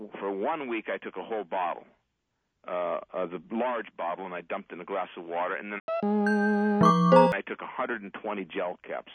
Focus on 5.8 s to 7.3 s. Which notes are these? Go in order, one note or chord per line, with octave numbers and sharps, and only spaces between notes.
E5
G#3
G6
F3 C#6 D6
B3 G#4 C5 A#5